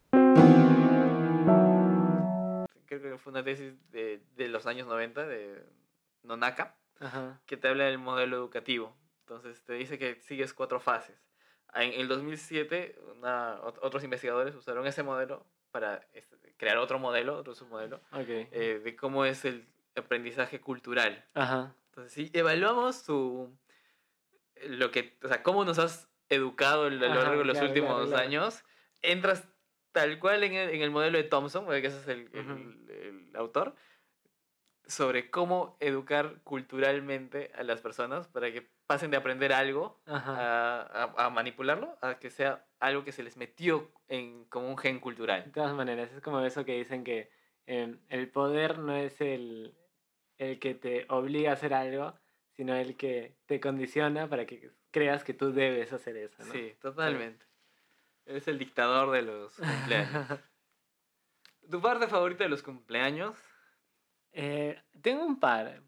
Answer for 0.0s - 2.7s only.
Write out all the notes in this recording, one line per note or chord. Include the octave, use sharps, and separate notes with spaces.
C4 F#4 C5
D#3 E3 B3
F#3 E5 A5